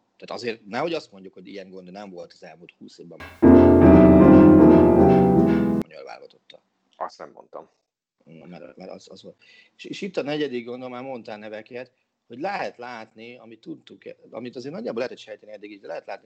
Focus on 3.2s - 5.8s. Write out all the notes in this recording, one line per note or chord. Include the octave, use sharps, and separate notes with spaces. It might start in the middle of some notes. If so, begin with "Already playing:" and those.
F2 C3 F3 A#3 D4
E2 C3 D#3 F#3
F#2 D#3 G3 C4 F4
E2 C3 F3 A#3 D#4
C#3 F#3 B3 E4 G4
E3 G#3 B3